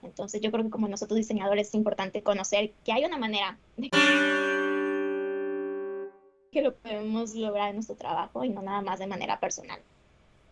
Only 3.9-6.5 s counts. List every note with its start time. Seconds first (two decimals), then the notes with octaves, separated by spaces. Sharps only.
3.93 G3 C#4 D4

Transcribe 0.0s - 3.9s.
Entonces yo creo que como nosotros diseñadores es importante conocer que hay una manera de